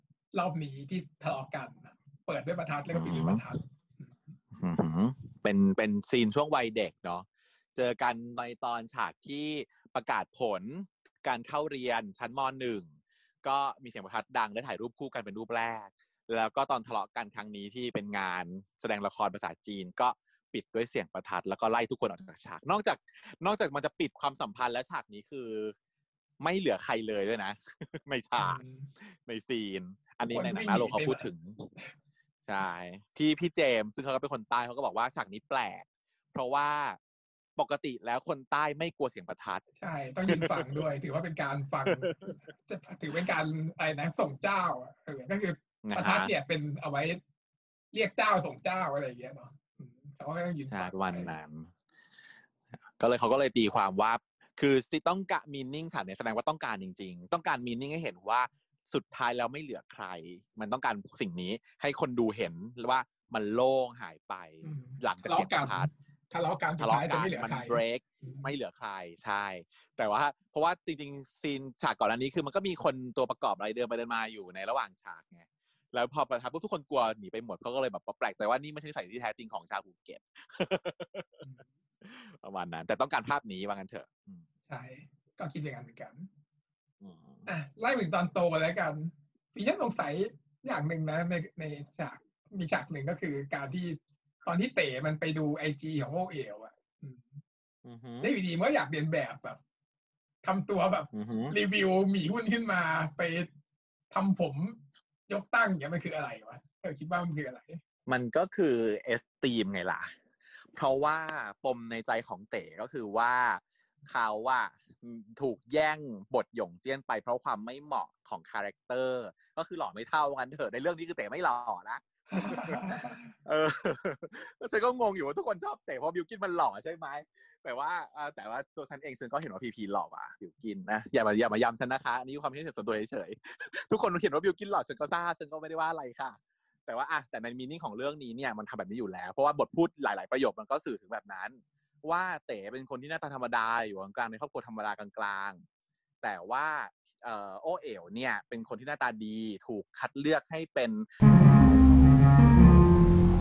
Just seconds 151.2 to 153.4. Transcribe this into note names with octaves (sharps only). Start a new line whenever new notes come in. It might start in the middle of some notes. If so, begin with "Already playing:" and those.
C#3 G#3
F3
C#3 G3
G#3
C#2 C4
C#2
C#3
C#3
C#2 A#3
C#2 F3
E2
F1
F1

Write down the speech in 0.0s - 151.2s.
รอบนี้ที่ทะเลาะกันนะ เปิดด้วยประทัดแล้วก็ปิดด้วยประทัดอือหือ เป็นเป็น scene ช่วงวัยเด็กเนาะ เจอกันในตอนฉากที่ประกาศผลการเข้าเรียนชั้นมหนึ่งก็มีเสียงประทัดดังได้ถ่ายรูปคู่กันเป็นรูปแรกแล้วก็ตอนทะเลาะกันครั้งนี้ที่เป็นงานแสดงละครภาษาจีนก็ปิดด้วยเสียงประทัดแล้วก็ไล่ทุกคนออกจากฉาก นอกจากนอกจากมันจะปิดความสัมพันธ์แล้วฉากนี้คือไม่เหลือใครเลยด้วยนะในฉากในซีนอันนี้ในหนังนาโลเขาพูดถึงใช่พี่พี่เจมส์ซึ่งเขาก็เป็นคนใต้เขาก็บอกว่าฉากนี้แปลกเพราะว่าปกติแล้วคนใต้ไม่กลัวเสียงประทัด ใช่ ต้องยืนฟังด้วย ถือว่าเป็นการฟังจะถือเป็นการอะไรนะส่งเจ้าอะเออก็คือประทัดเนี่ยเป็นเอาไว้เรียกเจ้าส่งเจ้าอะไรอย่างเงี้ยเนาะอืมแต่ว่าก็ต้องยืนใช่ฟังวันนั้นก็เลยเขาก็เลยตีความว่าคือสิต้องการมีนิ่งฉากเนี่ยแสดงว่าต้องการจริง ๆ ต้องการมีนิ่งให้เห็นว่าสุดท้ายแล้วไม่เหลือใครมันต้องการสิ่งนี้ให้คนดูเห็นว่ามันโล่งหายไปอืมหลังจากทะเสียเลาะงปกันระทัดทะเลาะกันสุทะดเลาะท้ายกัจะนไม่เหลือมันใครเบรกไม่เหลือใครใช่แต่ว่า เพราะว่าจริงๆซีนฉากก่อนอันนี้คือมันก็มีคนตัวประกอบอะไรเดินไปเดินมาอยู่ในระหว่างฉากไงแล้วพอประทับปุ๊บทุกคนกลัวหนีไปหมดเขาก็เลยแบบแปลกใจว่านี่ไม่ใช่นิสัยที่แท้จริงของชาวภูเก็ตประมาณนั้น แต่ต้องการภาพนี้ว่างั้นเถอะอืมใช่ก็คิดอย่างนั้นเหมือนกันอืมอะไล่ถึงตอนโตแล้วกันพี่ฉันสงสัยอย่างหนึ่งนะในในฉากมีฉากหนึ่งก็คือการที่ตอนที่เต๋มันไปดูไอจีของโอเอ๋วอะอืมอือหือแล้วอยู่ดีมันก็อยากเรียนแบบแบบทำตัวแบบอือหือรีวิวหมีหุ้นขึ้นมาไปทำผมยกตั้งอย่างเงี้ยมันคืออะไรวะเออคิดว่ามันคืออะไรมันก็คือเอสตีมไงล่ะเพราะว่าปมในใจของเต๋ก็คือว่าเขาว่าถูกแย่งบทหยงเจี้ยนไปเพราะความไม่เหมาะของคาแรคเตอร์ก็คือหล่อไม่เท่ากันเถอะในเรื่องนี้คือเต๋ไม่หล่อนะเออฉันก็งงอยู่ว่าทุกคนชอบเตะเพราะบิวกินมันหล่อใช่ไหมแต่ว่าเอ่อแต่ว่าตัวฉันเองฉันก็เห็นว่าพีพีหล่อกว่าบิวกินนะอย่ามาอย่ามาย้ำฉันนะคะอันนี่ความคิดเห็นส่วนตัวเฉยๆทุกคนเห็นว่าบิวกินหล่อฉันก็ทราบฉันก็ไม่ได้ว่าอะไรค่ะแต่ว่าอะแต่ในมีนิ่งของเรื่องนี้เนี่ยมันทำแบบนี้อยู่แล้ว เพราะว่าบทพูดหลาย ๆประโยคมันก็สื่อถึงแบบนั้นว่าเต๋เป็นคนที่หน้าตาธรรมดาอยู่กลางๆในครอบครัวธรรมดากลางๆ แต่ว่าโอเอ๋วเนี่ยเป็นคนที่หน้าตาดีถูกคัดเลือกให้เป็น